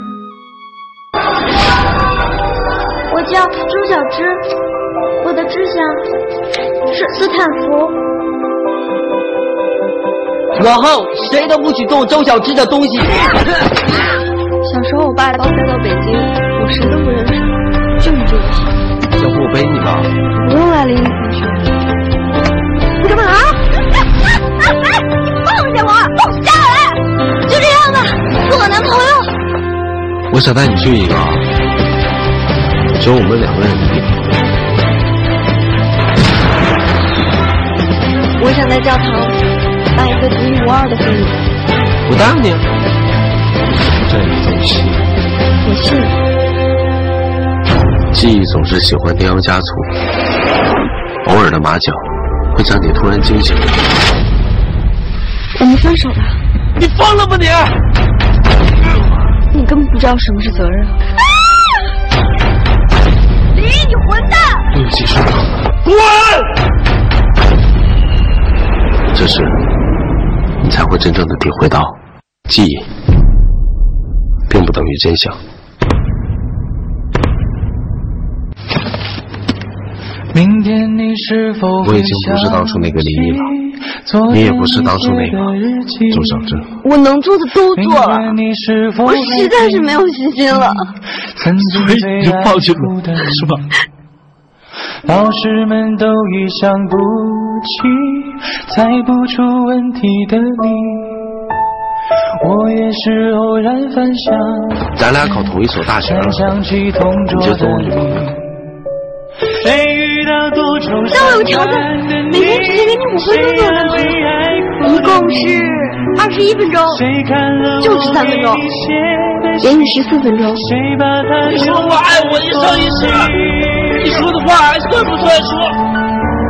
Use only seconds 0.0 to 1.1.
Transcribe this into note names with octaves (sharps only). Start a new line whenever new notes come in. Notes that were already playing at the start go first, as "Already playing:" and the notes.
Already playing: G#3 B3 D#6
C#6